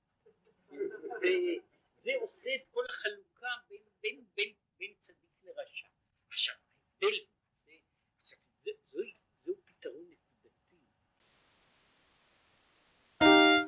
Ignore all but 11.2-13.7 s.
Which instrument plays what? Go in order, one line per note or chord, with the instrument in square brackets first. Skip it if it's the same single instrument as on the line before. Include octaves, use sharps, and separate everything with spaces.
[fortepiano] D#4 G4 [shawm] F5